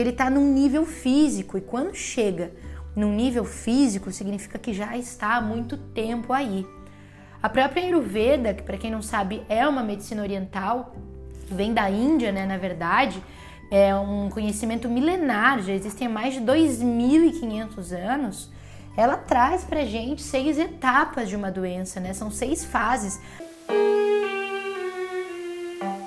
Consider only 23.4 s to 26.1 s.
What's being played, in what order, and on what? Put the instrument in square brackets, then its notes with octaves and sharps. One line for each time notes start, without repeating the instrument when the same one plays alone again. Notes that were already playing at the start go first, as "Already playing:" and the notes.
Already playing: [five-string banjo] E4
[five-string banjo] A#3 [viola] G#4
[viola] G4
F#4
F4
[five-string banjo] G3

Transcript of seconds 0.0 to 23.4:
ele está num nível físico e quando chega num nível físico, significa que já está há muito tempo aí. A própria Ayurveda, que para quem não sabe é uma medicina oriental, vem da Índia, né, na verdade, é um conhecimento milenar, já existem mais de 2.500 anos. Ela traz pra gente seis etapas de uma doença, né? São seis fases